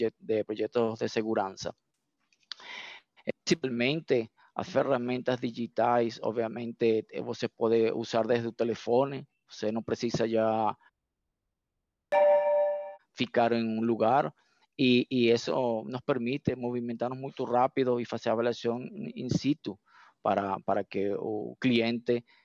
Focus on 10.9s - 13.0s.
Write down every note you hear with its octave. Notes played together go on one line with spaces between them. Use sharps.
D5 G5 A#5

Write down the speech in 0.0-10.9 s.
de projetos de segurança. Principalmente as ferramentas digitais, obviamente, você pode usar desde o telefone, você não precisa já